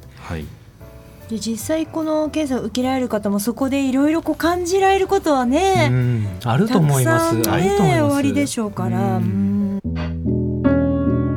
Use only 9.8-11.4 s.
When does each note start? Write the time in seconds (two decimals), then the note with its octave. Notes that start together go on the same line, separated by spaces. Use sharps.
9.84 E2
10.25 B2 G#3 D4 F#4
10.64 E2 C#4
11.06 B2 G#3 D4 F#4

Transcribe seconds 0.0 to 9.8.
はい。で実際この検査を受けられる方もそこでいろいろこう感じられることはね、うんあると思います。たくさんねあると思います。終わりでしょうから、ううんん